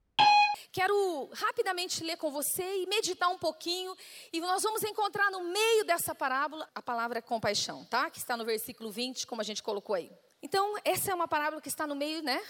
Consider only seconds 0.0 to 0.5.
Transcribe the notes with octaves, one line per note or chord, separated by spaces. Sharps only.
G#5